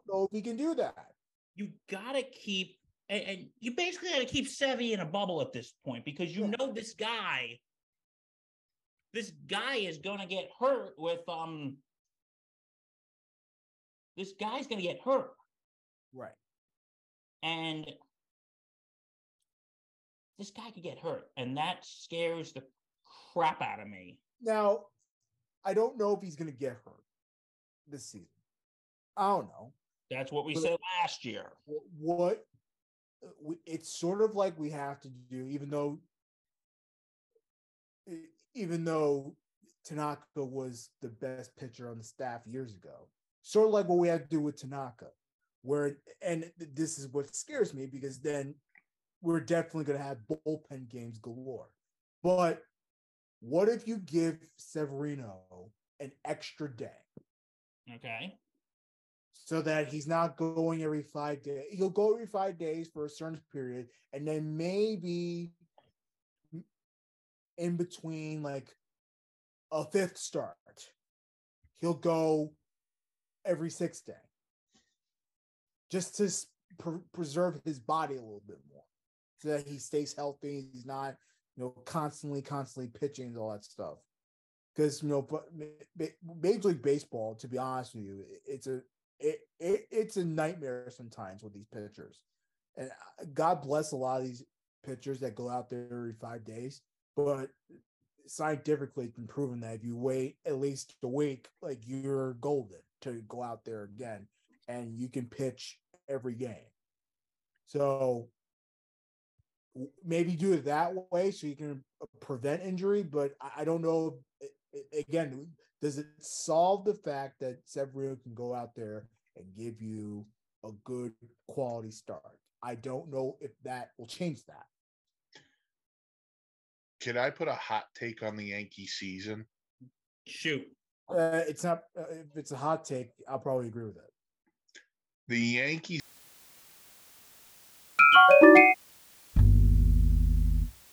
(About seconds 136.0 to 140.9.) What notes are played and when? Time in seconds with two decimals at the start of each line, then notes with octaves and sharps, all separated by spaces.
137.99 E6 F6 D7 D#7
138.12 F#5 C#6 F6 F#7 G7
138.29 C#5 D5 D#7
138.41 D#4 E4 F#4 D5 D6 A6
138.55 F#5 C7 C#7 D#7
139.36 G1 D#2